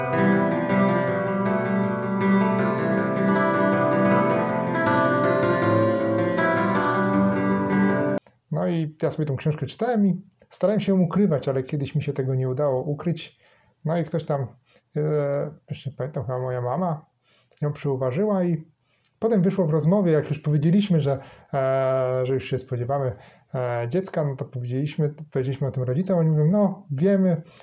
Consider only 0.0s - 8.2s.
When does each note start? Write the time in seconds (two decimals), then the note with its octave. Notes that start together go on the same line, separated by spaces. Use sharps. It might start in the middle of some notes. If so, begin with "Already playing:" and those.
Already playing: C3 B3
0.13 E3 G3
0.32 C3
0.51 F3
0.69 C3 G3
0.89 F3
1.07 B2
1.27 G3
1.45 B2 A3
1.65 G3
1.83 B2
2.02 G3
2.21 B2 G3
2.40 G3 A3
2.59 C3 F4
2.78 E3 G3
2.97 C3
3.16 E3 G3
3.28 D4
3.35 C3 E4
3.53 E3 G3 D4
3.72 C3 B3
3.91 E3 G3
4.05 B3
4.10 C3 A3
4.30 F3 B3
4.49 C3
4.67 F3
4.75 E4
4.86 C3 D4
5.05 F3
5.24 C3 F4
5.43 F3 F4
5.62 A2 F4
5.80 F3
6.00 A2
6.18 F3
6.37 B2 E4
6.56 G3 F4
6.75 B2 D4
6.94 G3
7.13 G2
7.31 D3 G3
7.51 G2
7.70 D3 G3
7.89 C3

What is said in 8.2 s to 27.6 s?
No i ja sobie tą książkę czytałem i Starałem się ją ukrywać, ale kiedyś mi się tego nie udało ukryć. No i ktoś tam, jeszcze pamiętam, chyba moja mama ją przyuważyła i potem wyszło w rozmowie, jak już powiedzieliśmy, że, e, że już się spodziewamy e, dziecka, no to powiedzieliśmy, powiedzieliśmy o tym rodzicom, oni mówią, no wiemy,